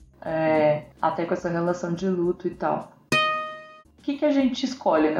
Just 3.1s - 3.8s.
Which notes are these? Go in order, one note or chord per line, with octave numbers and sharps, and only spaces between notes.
D#5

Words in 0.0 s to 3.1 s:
É, até com essa relação de luto e tal.